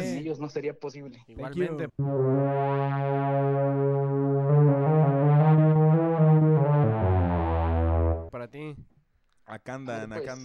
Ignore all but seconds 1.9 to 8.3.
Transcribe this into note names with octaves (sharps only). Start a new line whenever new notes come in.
C#3
C3
C#3
D3
C#3
D#3
C#3
D3
D#3
D#3
D#3
E3
D#3
D#3
C#3
D3
A2
F#2
F2
E2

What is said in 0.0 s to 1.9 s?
sin ellos no sería posible. Igualmente you.